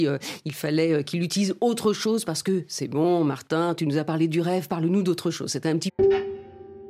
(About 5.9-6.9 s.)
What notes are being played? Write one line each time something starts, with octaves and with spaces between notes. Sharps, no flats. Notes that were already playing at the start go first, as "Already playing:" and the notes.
G4